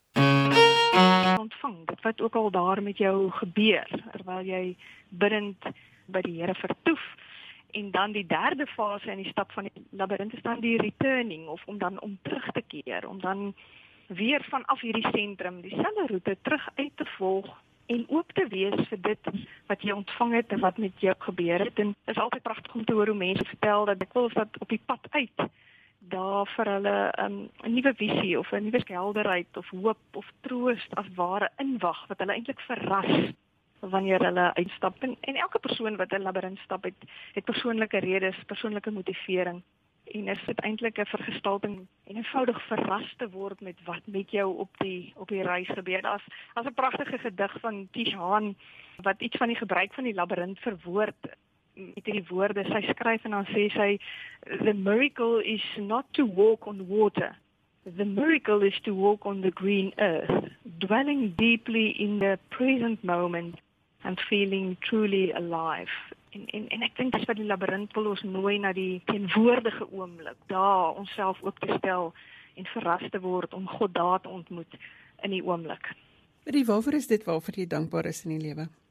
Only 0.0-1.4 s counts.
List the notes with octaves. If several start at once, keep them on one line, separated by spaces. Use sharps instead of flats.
C#3
A#4
F#3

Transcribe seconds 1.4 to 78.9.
ontvang, dit wat ook al daar met jou gebeur terwyl jy bidend by die Here vertoef. En dan die derde fase in die stap van die labirint is dan die returning of om dan om terug te keer, om dan weer vanaf hierdie sentrum dieselfde roete terug uit te volg en oop te wees vir dit wat jy ontvang het en wat met jou gebeur het. En dit is altyd pragtig om te hoor hoe mense vertel dat ek wil dat op die pad uit daar vir hulle um, 'n nuwe visie of 'n nuwe helderheid of hoop of troost as ware inwag wat hulle eintlik verras wanneer hulle uitstap en, en elke persoon wat 'n labirint stap het het persoonlike redes, persoonlike motivering en is dit eintlik 'n vergestalting en eenvoudig verras te word met wat met jou op die op die reis gebeur. Daar's as 'n pragtige gedig van Tishan wat iets van die gebruik van die labirint verwoord met hierdie woorde. Sy skryf en dan sê sy the miracle is not to walk on water. The miracle is to walk on the green earth, dwelling deeply in the present moment and feeling truly alive en en en ek dink dis wat die labirint wil ons nooi na die teenwoordige oomblik daar onsself oop te stel en verras te word om God daar te ontmoet in die oomblik. Maar die waarvoor is dit waarvoor jy dankbaar is in die lewe?